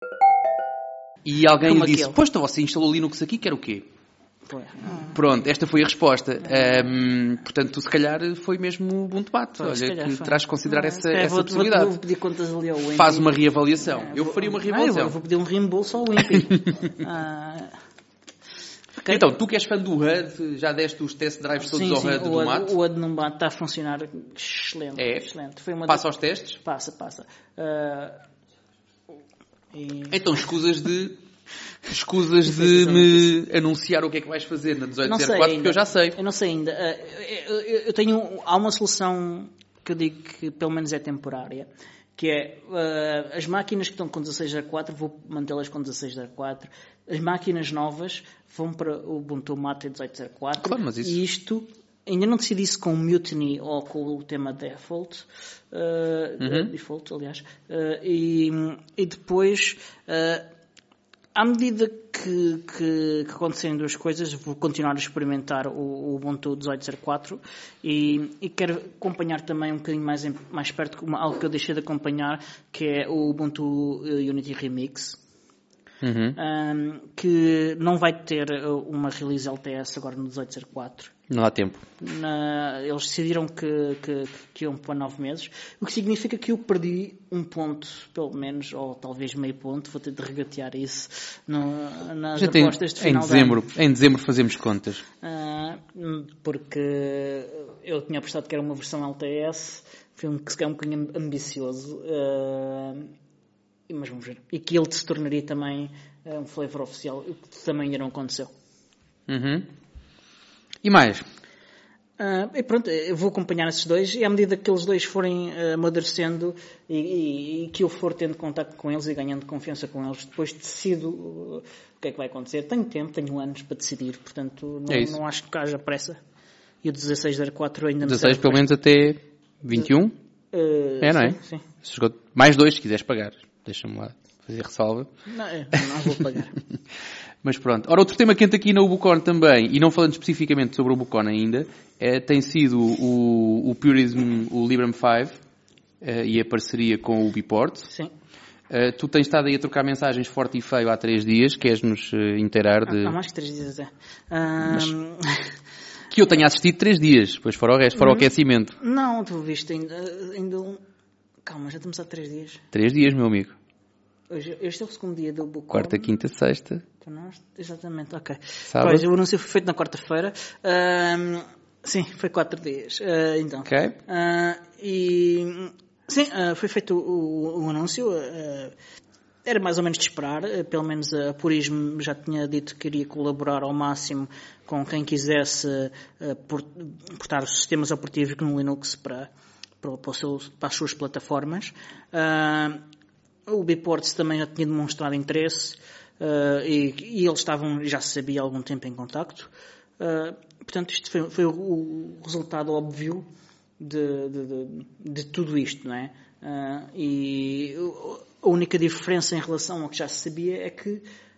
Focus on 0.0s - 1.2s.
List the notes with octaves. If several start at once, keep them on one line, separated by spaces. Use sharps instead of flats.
B4
C5
G5
F#5
E5
C5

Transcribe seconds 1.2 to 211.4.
e alguém Como lhe disse, aquele. pois então você instalou Linux aqui, quer o quê? Pronto, esta foi a resposta. Ahm, portanto, se calhar foi mesmo Ubuntu Mate. Foi, se Olha, que terás de considerar Ah, essa, essa vou, possibilidade. Vou, vou pedir contas ali ao. Faz uma reavaliação. Ah, eu faria uma Ah, eu reavaliação. vou, vou pedir um reembolso ao Wimpy. Então, tu que és fã do HUD, já deste os test drives todos sim, ao sim, HUD do Mate? O Ad não bate, está a funcionar excelente. É? excelente. Foi uma Passa das- aos testes? Passa, passa. Ah, e- Então, escusas de... Escusas de me anunciar o que é que vais fazer na não sei 1804, porque eu já sei. Eu não sei ainda. Ah, eu tenho, há uma solução que eu digo que pelo menos é temporária, que é ah, as máquinas que estão com 1604 vou mantê-las com 1604. As máquinas novas vão para o Ubuntu Mate 1804 Claro, mas isso- e isto ainda não decidi se com o Mutiny ou com o tema Default, uh, Default, aliás, uh, e, e depois, uh, à medida que, que, que acontecerem duas coisas, vou continuar a experimentar o, o Ubuntu 18.04 e, e quero acompanhar também um bocadinho mais, em, mais perto uma, algo que eu deixei de acompanhar, que é o Ubuntu Unity Remix. Uhum. Um, que não vai ter uma release LTS agora no 1804. Não há tempo. Na, eles decidiram que, que, que iam para nove meses, o que significa que eu perdi um ponto, pelo menos, ou talvez meio ponto, vou ter de regatear isso no, nas Já tem, apostas de final em dezembro, de. Em dezembro fazemos contas. Uh, porque eu tinha apostado que era uma versão LTS, foi um, que se calhar um bocadinho ambicioso. Uh, mas vamos ver. E que ele se tornaria também uh, um flavor oficial, o que também ainda não aconteceu. Uhum. E mais? Uh, e pronto, eu vou acompanhar esses dois e à medida que eles dois forem uh, amadurecendo e, e, e, que eu for tendo contato com eles e ganhando confiança com eles, depois decido uh, o que é que vai acontecer. Tenho tempo, tenho anos para decidir, portanto não, é não acho que haja pressa. E o 1604 ainda 16 pelo menos até 21? é, não é? Sim. sim. Mais dois se quiseres pagar. Deixa-me lá fazer ressalva. Não, não vou pagar. Mas pronto. Ora, outro tema quente aqui na Ubucon também, e não falando especificamente sobre o Ubucon ainda, é, tem sido o, o Purism, o Librem 5, uh, e a parceria com o Ubiport. Sim. Uh, tu tens estado aí a trocar mensagens forte e feio há três dias, queres-nos uh, inteirar de... Há, mais que três dias até. Mas... Que eu tenha assistido três dias, depois fora o resto, fora o aquecimento. Não, tu viste ainda, ainda um... Calma, já estamos há três dias. Três dias, meu amigo. Hoje, este é o segundo dia do Bucon. Quarta, quinta, sexta. Exatamente, ok. Sábado. Pois, o anúncio foi feito na quarta-feira. Uh, sim, foi quatro dias. Uh, então. Ok. Uh, e, sim, foi feito o, o, anúncio. era mais ou menos de esperar. pelo menos a Purismo já tinha dito que iria colaborar ao máximo com quem quisesse portar os sistemas operativos no Linux para, para, para as suas plataformas. O Biports também já tinha demonstrado interesse uh, e, e, eles estavam, já se sabia há algum tempo em contacto. Uh, portanto, isto foi, foi o, o, resultado óbvio de, de, de, de, tudo isto, não é? Uh, e a única diferença em relação ao que já se sabia é que